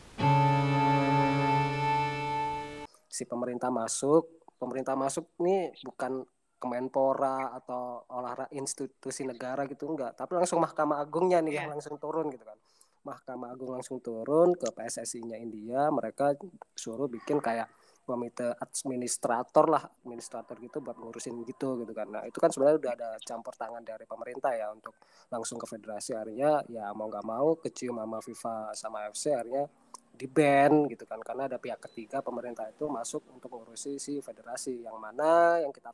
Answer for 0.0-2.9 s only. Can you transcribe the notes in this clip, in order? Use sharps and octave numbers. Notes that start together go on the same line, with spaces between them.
C#3 D4 A4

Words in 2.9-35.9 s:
si pemerintah masuk. Pemerintah masuk nih bukan Kemenpora atau olahraga institusi negara gitu enggak, tapi langsung Mahkamah Agungnya nih yeah. yang langsung turun gitu kan. Mahkamah Agung langsung turun ke PSSI-nya India, mereka suruh bikin kayak komite administrator lah administrator gitu buat ngurusin gitu gitu kan. Nah itu kan sebenarnya udah ada campur tangan dari pemerintah ya untuk langsung ke federasi. Akhirnya ya mau nggak mau kecium sama FIFA sama FC akhirnya di ban gitu kan. Karena ada pihak ketiga pemerintah itu masuk untuk ngurusi si federasi. Yang mana yang kita